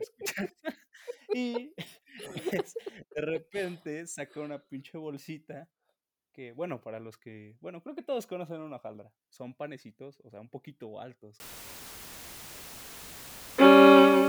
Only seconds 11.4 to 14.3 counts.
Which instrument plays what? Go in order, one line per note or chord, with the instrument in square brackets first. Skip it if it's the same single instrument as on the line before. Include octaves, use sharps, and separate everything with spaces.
[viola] G3 C#4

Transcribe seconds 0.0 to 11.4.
escuchas. y pues, de repente saca una pinche bolsita que, bueno, para los que, bueno, creo que todos conocen una hojaldra. Son panecitos, o sea, un poquito altos,